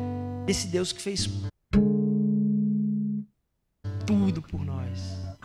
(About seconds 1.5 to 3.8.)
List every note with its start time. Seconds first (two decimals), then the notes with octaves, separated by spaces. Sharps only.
1.73 D3 G#3